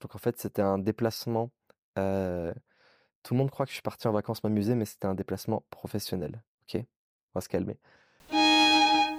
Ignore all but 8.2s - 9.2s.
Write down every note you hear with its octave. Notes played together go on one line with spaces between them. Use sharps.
D#4 G#5